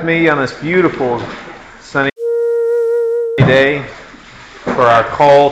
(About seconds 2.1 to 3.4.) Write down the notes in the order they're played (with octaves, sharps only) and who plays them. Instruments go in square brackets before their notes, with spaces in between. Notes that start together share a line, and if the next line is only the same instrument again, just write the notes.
[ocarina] A#4